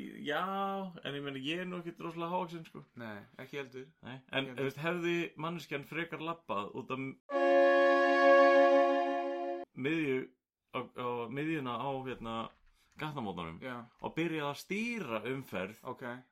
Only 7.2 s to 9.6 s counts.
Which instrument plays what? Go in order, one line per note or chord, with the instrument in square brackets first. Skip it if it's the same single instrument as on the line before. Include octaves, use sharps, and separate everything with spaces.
[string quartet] C#4 F4 [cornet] C#5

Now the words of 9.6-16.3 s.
miðju á, á miðjuna á hérna gatnamótanum og byrjaði að stýra umferð ok,